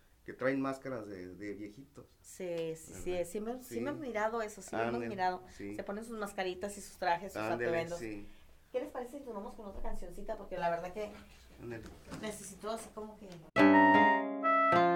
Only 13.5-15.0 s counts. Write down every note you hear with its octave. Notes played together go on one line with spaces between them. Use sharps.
G2 C#4 E5
A#5
G#3 F5
E5
F3 F4